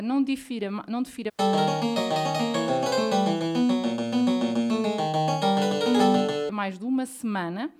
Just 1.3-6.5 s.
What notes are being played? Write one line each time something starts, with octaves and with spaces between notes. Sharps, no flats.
G3 A4
D#3 A#4
C#4
A#3
F#3 D#5
D#3
D#5
C#4
A#3 D#5
E3 C#5
C3
C#4 B4
C5
A3
G3 B4
E3
E3
B3
F#3
A#2
A#2
B3
F#3
A#2
A#2
A3
G#3
D#3
D#3
C#4
G3 A#4
D3 B4
D3
A#4
B3
G#4
G3 A4
D3
D3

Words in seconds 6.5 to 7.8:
mais de uma semana,